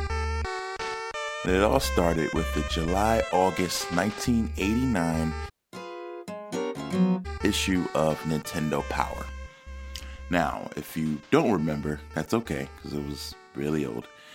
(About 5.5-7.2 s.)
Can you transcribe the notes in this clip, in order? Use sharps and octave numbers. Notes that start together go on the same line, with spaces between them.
F4 G#4 B4
G#3
B3 D4 G4 A#4 C#5
D2 C#4 F4 E5
F3 F#3 B3